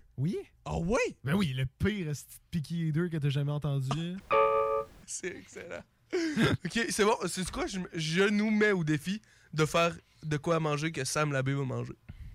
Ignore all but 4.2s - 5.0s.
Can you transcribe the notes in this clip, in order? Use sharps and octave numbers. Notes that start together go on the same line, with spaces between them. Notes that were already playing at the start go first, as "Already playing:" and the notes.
A4 C#5 D6 D#6